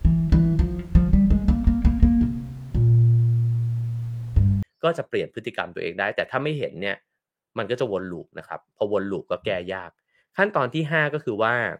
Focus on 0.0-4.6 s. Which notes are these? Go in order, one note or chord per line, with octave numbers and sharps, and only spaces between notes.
E3
E3
F3
F3
G3
G#3
A#3
A#3
A#3
A#3
C3
A#2
G2